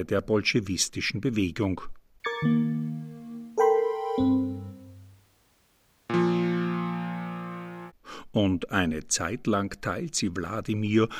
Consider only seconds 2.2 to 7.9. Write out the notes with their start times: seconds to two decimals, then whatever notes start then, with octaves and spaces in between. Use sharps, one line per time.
2.24 A#4 D6 G#6 A6 C#7
2.42 D#3 A#3
3.58 A4 A#4 G5 B5 C6
4.18 G2 C4
6.10 A#2 F3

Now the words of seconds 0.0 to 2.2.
der bolschewistischen Bewegung